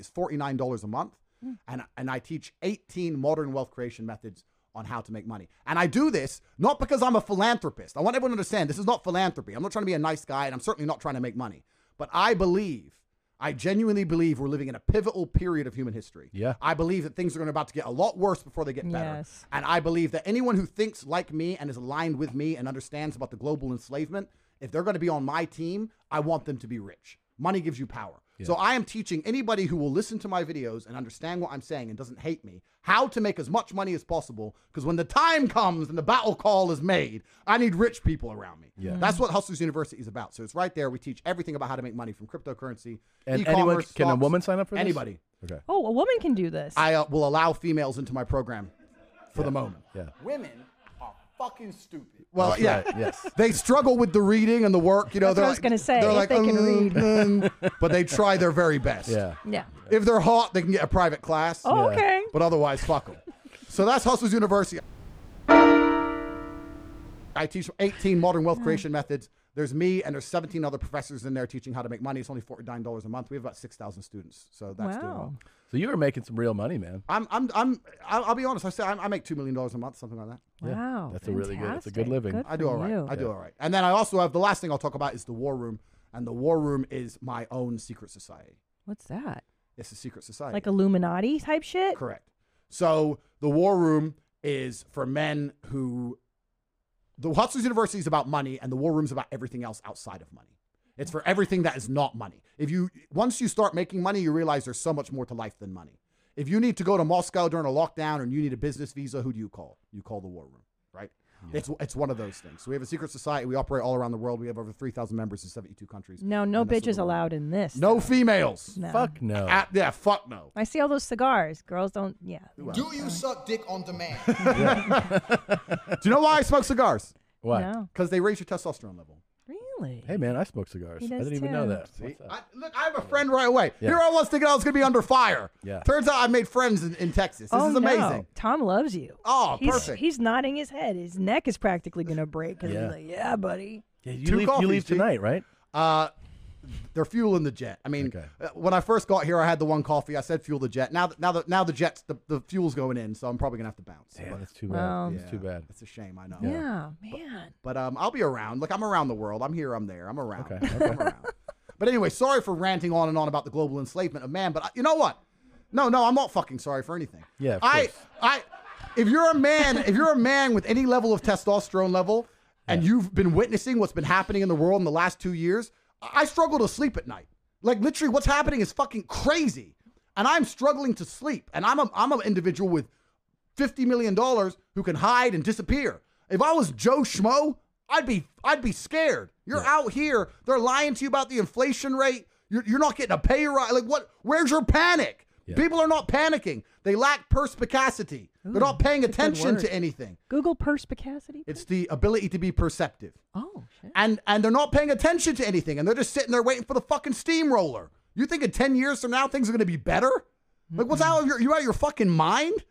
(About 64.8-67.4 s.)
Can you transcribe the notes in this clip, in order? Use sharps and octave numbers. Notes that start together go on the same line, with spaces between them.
D4 E4 A#4 D5 E5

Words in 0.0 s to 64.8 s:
It's $49 a month, and and I teach 18 modern wealth creation methods on how to make money. And I do this not because I'm a philanthropist. I want everyone to understand this is not philanthropy. I'm not trying to be a nice guy, and I'm certainly not trying to make money. But I believe, I genuinely believe we're living in a pivotal period of human history. Yeah. I believe that things are going to about to get a lot worse before they get better. Yes. And I believe that anyone who thinks like me and is aligned with me and understands about the global enslavement, if they're going to be on my team, I want them to be rich. Money gives you power. So I am teaching anybody who will listen to my videos and understand what I'm saying and doesn't hate me how to make as much money as possible. Because when the time comes and the battle call is made, I need rich people around me. Yeah. That's what Hustlers University is about. So it's right there. We teach everything about how to make money from cryptocurrency, And e-commerce, anyone can a woman sign up for this? Anybody. Okay. oh, a woman can do this. I uh, will allow females into my program for the moment. Yeah. Women are fucking stupid. Well, That's yeah. right, yes. They struggle with the reading and the work. You know, That's they're what I was like- gonna say, They're if like, they can "Mm, mm," but they try their very best. Yeah. yeah. If they're hot, they can get a private class. Oh, Yeah. okay. But otherwise, fuck them. So that's Hustlers University.